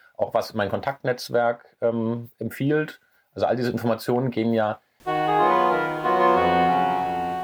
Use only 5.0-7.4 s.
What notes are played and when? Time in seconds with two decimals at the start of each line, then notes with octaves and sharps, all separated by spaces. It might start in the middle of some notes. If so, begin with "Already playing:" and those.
5.06 D#3 F#4
5.28 G#4
5.39 F#3 B3 F4
5.49 B4
5.71 D#3 A#4
6.03 F#3 B3 F4 F#4
6.19 F4
6.35 F2 F#4
6.68 C#3 F#3 C#4
7.00 F2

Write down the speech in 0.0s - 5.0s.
auch was mein Kontaktnetzwerk ähm, empfiehlt. Also all diese Informationen gehen ja